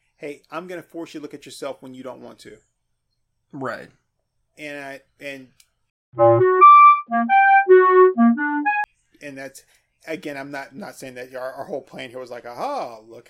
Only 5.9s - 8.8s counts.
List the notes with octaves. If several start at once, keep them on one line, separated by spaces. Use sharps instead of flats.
A#2
F#4
D6
A#3
G5
F#4
A#3
D4
G#5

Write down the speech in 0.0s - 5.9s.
"Hey, I'm going to force you to look at yourself when you don't want to," Right. and I and